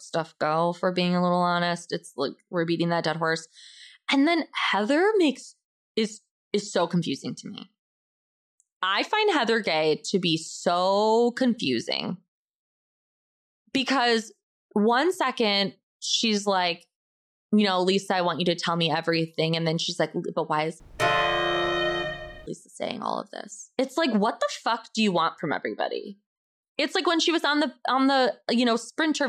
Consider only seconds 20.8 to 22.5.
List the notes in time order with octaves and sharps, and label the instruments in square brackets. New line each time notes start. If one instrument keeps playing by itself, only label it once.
[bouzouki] D3 F3 [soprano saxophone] D#5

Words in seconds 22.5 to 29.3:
Lisa saying all of this? It's like, what the fuck do you want from everybody? It's like when she was on the, on the, you know, sprinter